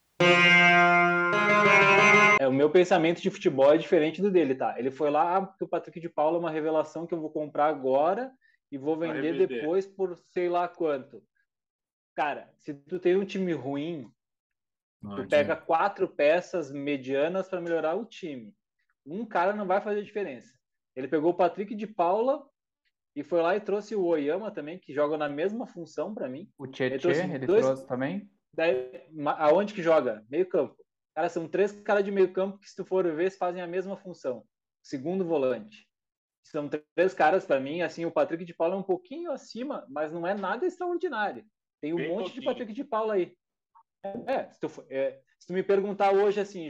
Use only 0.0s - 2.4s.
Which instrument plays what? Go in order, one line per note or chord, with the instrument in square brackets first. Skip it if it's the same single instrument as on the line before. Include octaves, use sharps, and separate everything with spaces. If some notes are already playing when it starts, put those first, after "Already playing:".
[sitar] F3
G#3
G#3
G3
G3
G#3
G#3